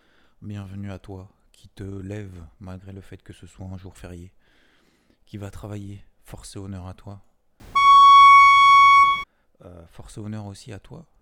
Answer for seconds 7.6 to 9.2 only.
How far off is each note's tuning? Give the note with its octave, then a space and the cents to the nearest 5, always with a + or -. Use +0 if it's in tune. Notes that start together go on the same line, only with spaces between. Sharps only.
C#6 +10